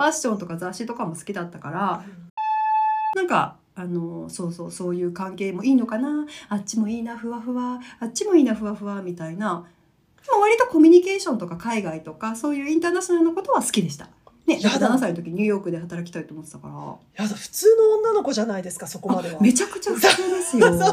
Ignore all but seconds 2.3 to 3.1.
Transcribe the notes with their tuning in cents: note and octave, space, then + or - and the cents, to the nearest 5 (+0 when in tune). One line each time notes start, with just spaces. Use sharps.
A5 -25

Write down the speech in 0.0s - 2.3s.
ファッションとか雑誌とかも好きだったからうん。